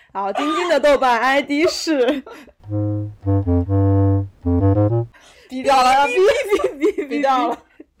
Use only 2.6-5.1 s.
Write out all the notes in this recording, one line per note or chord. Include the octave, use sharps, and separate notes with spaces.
G#2
G2
F2
G2
F2
G2
G#2
A#2